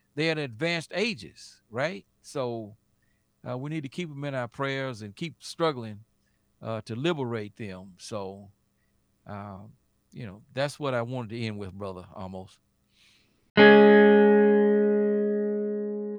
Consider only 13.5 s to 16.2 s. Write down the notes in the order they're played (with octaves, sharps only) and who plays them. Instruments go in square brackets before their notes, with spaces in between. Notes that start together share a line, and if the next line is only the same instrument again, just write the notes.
[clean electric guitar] G#3 C#4